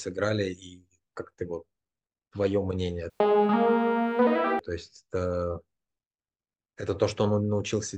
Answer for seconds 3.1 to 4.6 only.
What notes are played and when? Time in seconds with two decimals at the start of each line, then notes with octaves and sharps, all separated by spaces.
3.20 G#3
3.49 G#3
3.53 A#3
4.19 B3
4.27 D#4
4.35 E4
4.44 G4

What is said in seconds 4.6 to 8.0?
то есть э, это то, что он научился